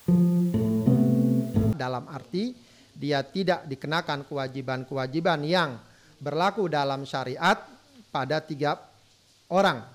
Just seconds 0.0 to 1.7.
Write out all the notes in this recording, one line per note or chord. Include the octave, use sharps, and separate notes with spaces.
F3
A2
C3 A3 B3
D#1 G#1 A2